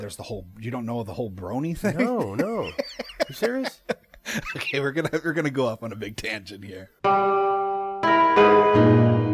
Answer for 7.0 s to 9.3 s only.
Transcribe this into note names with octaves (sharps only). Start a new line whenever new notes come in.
G3
E4 A#4
G#2 G#4 B4
G2 A#2 D#4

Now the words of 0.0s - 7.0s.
and there's the whole. You don't know the whole Brony thing. no, no. You serious? okay, we're gonna we're gonna go off on a big tangent here.